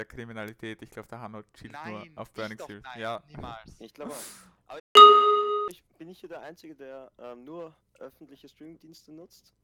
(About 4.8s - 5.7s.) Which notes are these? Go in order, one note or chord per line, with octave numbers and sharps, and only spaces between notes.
G#4 D#6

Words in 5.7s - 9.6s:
ich bin nicht hier der Einzige, der ähm, nur öffentliche Streamingdienste nutzt?